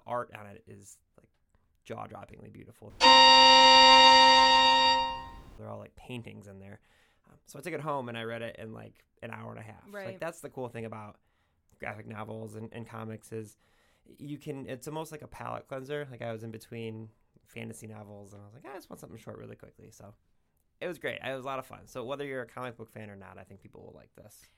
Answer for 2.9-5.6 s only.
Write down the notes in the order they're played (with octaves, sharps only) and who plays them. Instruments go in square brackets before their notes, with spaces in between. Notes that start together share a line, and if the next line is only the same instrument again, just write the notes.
[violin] C4 A#5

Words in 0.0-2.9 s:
art on it is like jaw-droppingly beautiful.